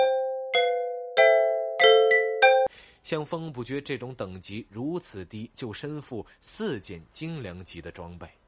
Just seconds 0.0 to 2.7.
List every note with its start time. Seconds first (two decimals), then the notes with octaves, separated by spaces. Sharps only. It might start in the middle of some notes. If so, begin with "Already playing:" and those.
Already playing: C5 G5
0.54 B4 F5 C7
1.17 A4 C5 E5 G5
1.80 A4 C5 F5 B6
2.11 B6
2.42 C5 G5 G6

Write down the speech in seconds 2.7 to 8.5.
像风不绝这种等级如此低，就身负四件精良级的装备，